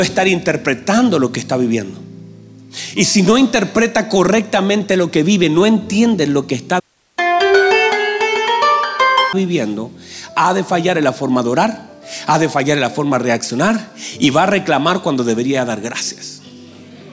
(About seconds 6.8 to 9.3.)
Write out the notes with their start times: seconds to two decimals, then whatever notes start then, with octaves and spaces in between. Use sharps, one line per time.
7.18 F4
7.40 G4
7.54 F#5
7.71 A4
7.92 G#4
8.21 A4
8.35 A4
8.47 A#4
8.62 D5
8.83 G6
8.99 C5
9.17 C6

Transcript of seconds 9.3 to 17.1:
viviendo, ha de fallar en la forma de orar, ha de fallar en la forma de reaccionar y va a reclamar cuando debería dar gracias.